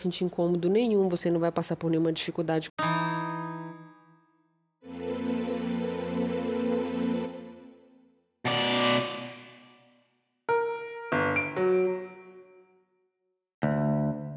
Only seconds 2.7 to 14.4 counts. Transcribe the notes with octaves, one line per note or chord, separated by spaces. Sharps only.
E3 D#4
F2 A#3 C4 A4 B4
B2 D5
A#4
G1
D7
F#3
D2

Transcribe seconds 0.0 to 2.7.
sentir incômodo nenhum, você não vai passar por nenhuma dificuldade